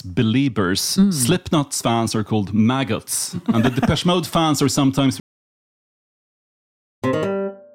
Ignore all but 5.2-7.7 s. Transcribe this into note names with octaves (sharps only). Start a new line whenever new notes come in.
C3
D#3
G3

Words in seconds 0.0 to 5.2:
Beliebers. Hmm. Slipknot's fans are called Maggots. And the Depeche Mode fans are sometimes